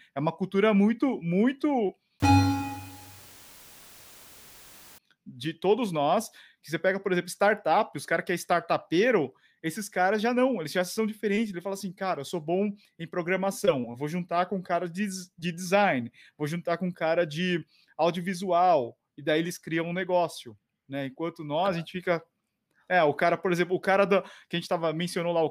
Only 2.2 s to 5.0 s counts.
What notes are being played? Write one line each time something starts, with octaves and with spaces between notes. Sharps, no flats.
G2 C#4 G#5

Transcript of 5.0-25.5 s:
de todos nós, que você pega, por exemplo, startup, os caras que é startupeiro, esses caras já não, eles já são diferentes. Ele fala assim, cara, eu sou bom em programação, eu vou juntar com um cara de, de design, vou juntar com um cara de audiovisual, e daí eles criam um negócio, né? Enquanto nós, a gente fica. É, o cara, por exemplo, o cara da, que a gente tava, mencionou lá, o